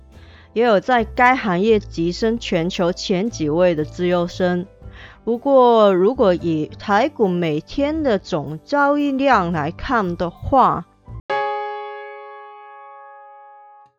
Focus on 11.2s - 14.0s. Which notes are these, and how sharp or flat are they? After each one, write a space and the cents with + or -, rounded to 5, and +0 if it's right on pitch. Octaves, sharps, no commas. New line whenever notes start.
G#4 +0 C#5 +0